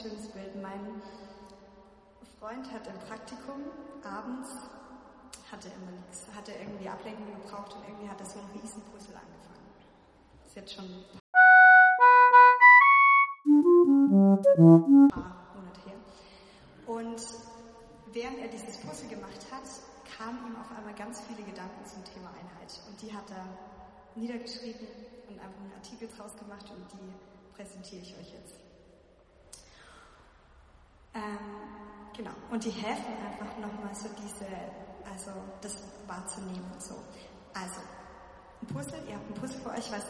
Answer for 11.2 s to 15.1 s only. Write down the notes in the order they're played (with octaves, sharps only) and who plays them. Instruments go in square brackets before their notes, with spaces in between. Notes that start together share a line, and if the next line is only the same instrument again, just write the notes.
[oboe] F#5
B4
B4
B5
C#6
[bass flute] D4
F4
C#4
G3
C#5
E3
C#4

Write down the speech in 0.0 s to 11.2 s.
schönes Bild. Mein Freund hat im Praktikum abends hatte immer nichts, hatte irgendwie Ablenkung gebraucht und irgendwie hat er so ein Riesenpuzzle angefangen. Das ist jetzt schon ein